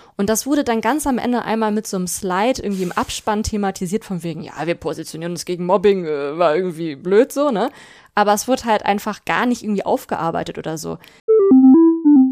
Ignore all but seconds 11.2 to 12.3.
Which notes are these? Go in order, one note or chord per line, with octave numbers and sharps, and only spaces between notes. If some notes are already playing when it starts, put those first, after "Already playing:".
A4
G4
C4
C4
E4
D4
C4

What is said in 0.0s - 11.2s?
Und das wurde dann ganz am Ende einmal mit so einem Slide irgendwie im Abspann thematisiert, von wegen, ja, wir positionieren uns gegen Mobbing, äh, war irgendwie blöd so, ne? Aber es wurde halt einfach gar nicht irgendwie aufgearbeitet oder so.